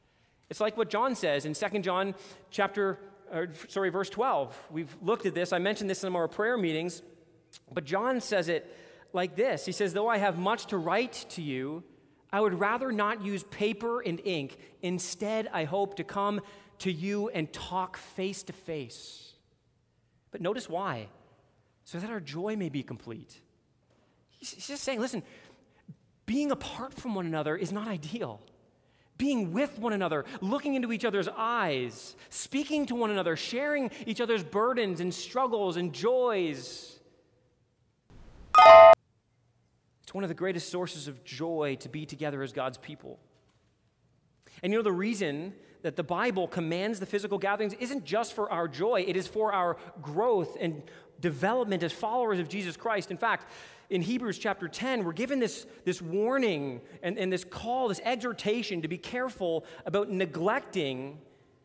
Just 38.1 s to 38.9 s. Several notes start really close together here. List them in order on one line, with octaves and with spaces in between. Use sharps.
D#6 F#5 A5 E5 C6